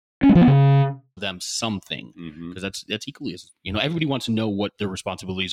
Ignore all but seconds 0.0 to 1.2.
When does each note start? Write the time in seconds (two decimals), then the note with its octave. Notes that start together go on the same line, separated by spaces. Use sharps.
0.23 C#4
0.29 G#3
0.35 F3
0.41 B3
0.47 C#3